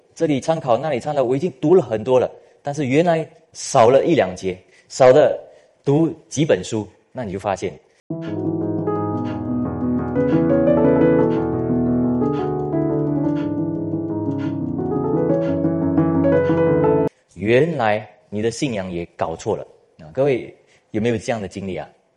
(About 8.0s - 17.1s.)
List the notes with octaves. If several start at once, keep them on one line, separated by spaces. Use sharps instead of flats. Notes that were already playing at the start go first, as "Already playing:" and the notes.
E3 E4
G#2
F#4
E3
G#2
E3
G#4
G#2
B2
E2
B2
E2
B2
E2
C#3 B4
E3 B4
E2 C#5
E2 D5
A4
C#3 B4
A4
E3 B4
B2 A4
E2
B2
E2
B2
E2
D3 G#4
D2 F#4
D3
D2 E4
D3 D4
D2 D4
C#4
E3 D4
G#2
E3
G#2
E3
G#2
C#3
E3
E2
E2 F#4
C#3 G#4
A4
E3 B4
E3 C#5
F#2
E3
F#2
E3
F#2
C#5
C#3 B4
E3
B4
D2
A4